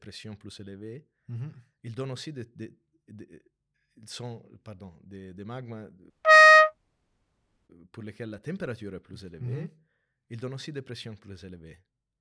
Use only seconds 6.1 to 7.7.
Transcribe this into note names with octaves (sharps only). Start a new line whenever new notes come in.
D#5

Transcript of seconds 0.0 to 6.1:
pressions plus élevées, Mhm. ils donnent aussi des, des- des- ils sont, pardon, des, des magmas